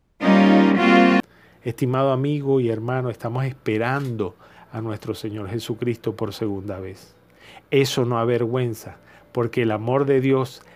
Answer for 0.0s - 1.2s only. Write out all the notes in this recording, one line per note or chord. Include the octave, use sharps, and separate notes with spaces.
G3 A#3 C#4 D#4 F4
G3 A#3 C4 F4 F#4